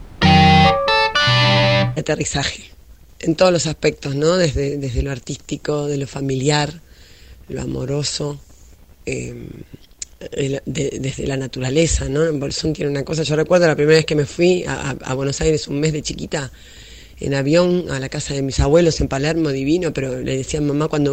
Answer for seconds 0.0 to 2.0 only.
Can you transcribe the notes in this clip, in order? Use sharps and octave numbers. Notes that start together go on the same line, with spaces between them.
F2 D#3 F#3 A#4 G5
C#5 D6
A4
G2 D5 F#6
B2